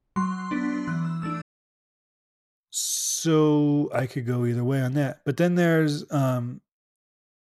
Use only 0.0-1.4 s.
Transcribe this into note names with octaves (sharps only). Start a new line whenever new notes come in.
F#3 C6
B3 D4
E3 F#6
E6
A3 D4 E6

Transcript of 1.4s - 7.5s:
so I could go either way on that. But then there's um,